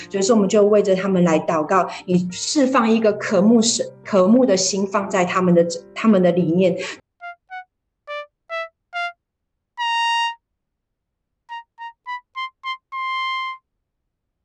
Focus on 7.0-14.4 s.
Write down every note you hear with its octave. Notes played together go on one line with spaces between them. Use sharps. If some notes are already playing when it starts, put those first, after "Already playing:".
F5
F#5
D5
E5
F5
A#5
A#5
A#5
B5
C6
C6
C6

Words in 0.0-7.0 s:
所以说，我们就为着他们来祷告，你释放一个渴慕神、渴慕的心放在他们的他们的里面。